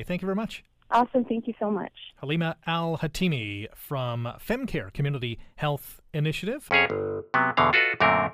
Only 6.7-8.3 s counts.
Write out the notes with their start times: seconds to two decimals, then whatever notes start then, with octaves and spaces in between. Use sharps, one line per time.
6.71 F2 C#4 G#4 C#5
6.90 G1
7.34 C3 F#3 B3
7.57 E2 B2 D3 F5
7.73 F4 F#4 A4 B4 D#5
8.00 F#2 A#2 D3 A3 C4 A#4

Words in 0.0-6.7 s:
Thank you very much. Awesome. Thank you so much. Halima Al Hatimy from FemCare Community Health Initiative.